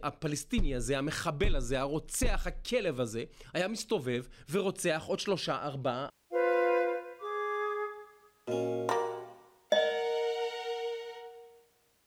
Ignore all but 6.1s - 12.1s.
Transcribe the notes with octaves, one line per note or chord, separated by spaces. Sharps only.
F4 B4 C5 F5
G#4 D6
A#2 C#4 F#4 D#5
G3 A#3 F#5
A#4 D#5 F#5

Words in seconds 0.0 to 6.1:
הפלסטיני הזה, המחבל הזה, הרוצח, הכלב הזה, היה מסתובב ורוצח עוד שלושה ארבעה